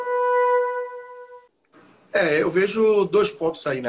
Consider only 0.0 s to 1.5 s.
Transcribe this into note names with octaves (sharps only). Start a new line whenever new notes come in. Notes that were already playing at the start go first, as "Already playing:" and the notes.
Already playing: B4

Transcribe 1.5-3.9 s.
É, eu vejo dois pontos aí, né?